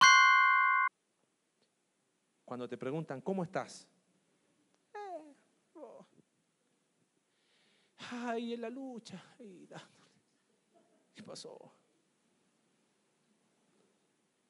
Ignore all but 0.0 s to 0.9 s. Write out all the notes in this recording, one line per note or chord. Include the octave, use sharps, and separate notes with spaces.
C6 C#6 F#6 G6 C7